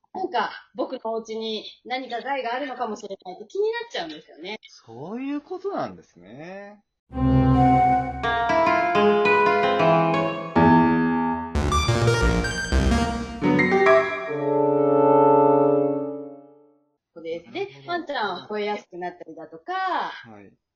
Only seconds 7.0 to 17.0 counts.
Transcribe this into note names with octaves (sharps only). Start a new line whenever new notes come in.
C#2 C3 C4
F#5
A#3
E4
F4
G#3
B4
F4
C4
E3
C#5
E2
D2
D6
A#2
A#4
A#1
G6
C2
A#3
D3 F#3 B3
A#6 C7
G4
E5 D6 G#6 A#6 D7
C#3 D4 A4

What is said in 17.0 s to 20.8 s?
そうです。でワンちゃんは吠えやすくなったりだとか、はい。